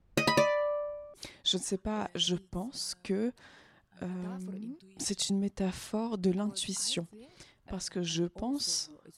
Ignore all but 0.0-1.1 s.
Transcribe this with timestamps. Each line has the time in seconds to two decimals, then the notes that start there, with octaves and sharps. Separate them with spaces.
0.17 D#5
0.27 B5
0.37 D5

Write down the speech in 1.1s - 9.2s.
je ne sais pas, je pense que euh, c'est une métaphore de l'intuition. Parce que je pense,